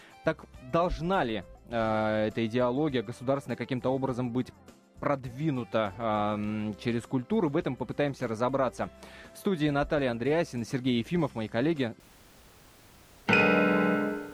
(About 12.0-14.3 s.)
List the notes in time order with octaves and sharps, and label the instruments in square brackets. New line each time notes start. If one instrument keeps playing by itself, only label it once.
[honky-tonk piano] B1 D#7 [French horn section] D3 G#3 [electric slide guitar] F#3 A#4 B4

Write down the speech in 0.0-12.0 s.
Так должна ли э, эта идеология государственная каким-то образом быть продвинуто э, через культуру. В этом попытаемся разобраться. В студии Наталья Андреасин и Сергей Ефимов, мои коллеги.